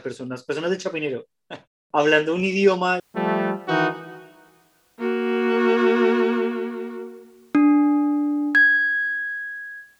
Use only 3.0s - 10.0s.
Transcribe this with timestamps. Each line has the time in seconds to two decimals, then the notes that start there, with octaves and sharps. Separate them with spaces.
3.14 F3 G3 A3
3.68 D#3 E3 D#4 F#4
4.99 A#3 F#4
7.55 D4
8.55 G#6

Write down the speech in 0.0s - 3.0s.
personas, personas de Chapinero, hablando un idioma